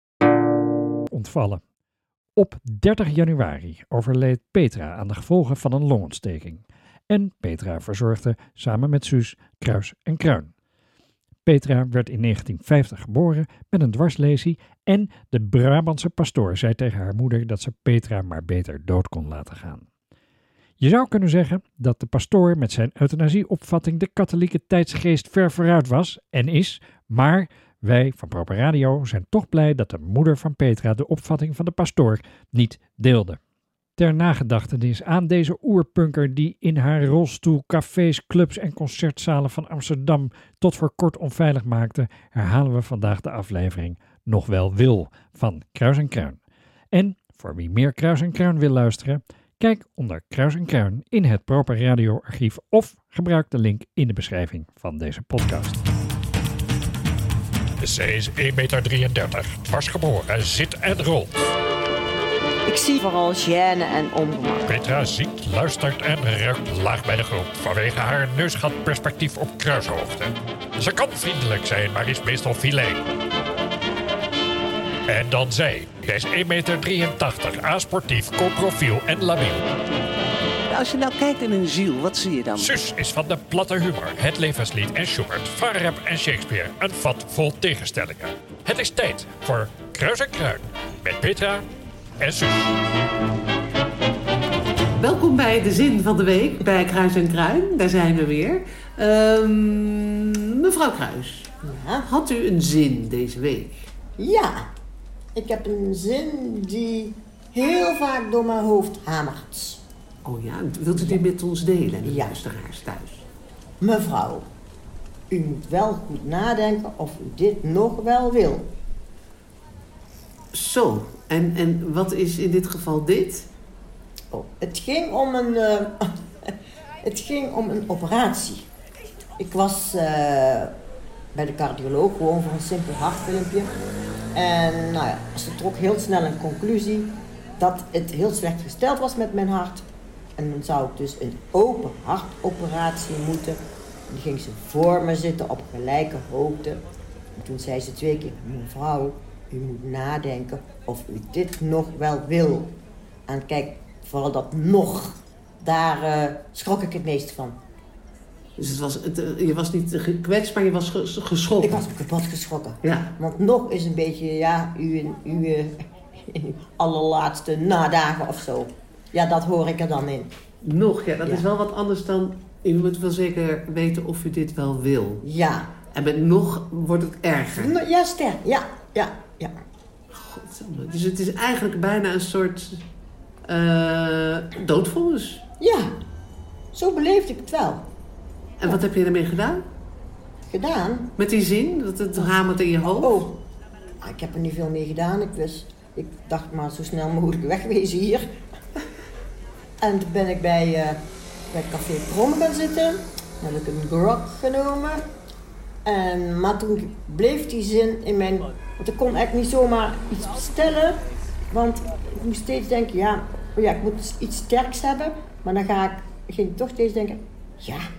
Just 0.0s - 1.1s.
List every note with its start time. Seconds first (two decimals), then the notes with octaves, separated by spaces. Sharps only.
0.21 A#2 D3